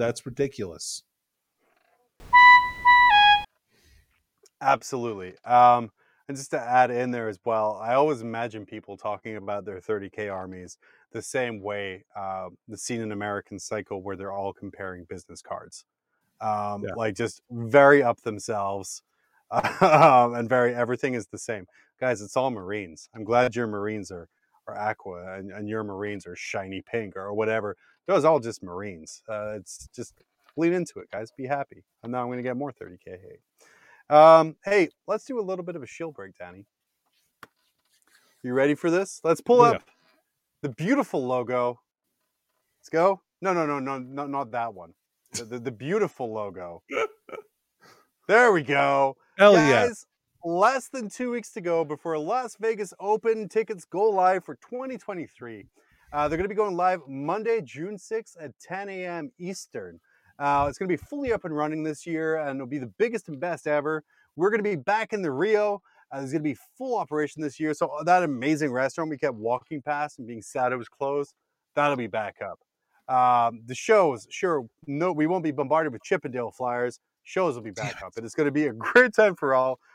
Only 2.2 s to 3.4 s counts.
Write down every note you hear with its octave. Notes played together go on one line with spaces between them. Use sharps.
B5
B5
G#5